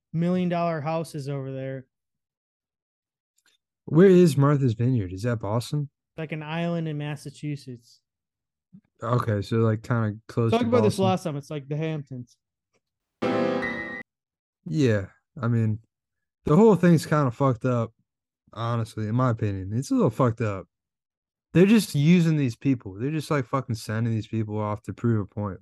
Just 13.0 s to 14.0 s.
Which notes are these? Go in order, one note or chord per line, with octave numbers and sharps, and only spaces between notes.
A#2 E3 G3 B3 C4
A#6 B6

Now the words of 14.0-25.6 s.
Yeah, I mean, the whole thing's kind of fucked up. Honestly, in my opinion, it's a little fucked up. They're just using these people. They're just like fucking sending these people off to prove a point.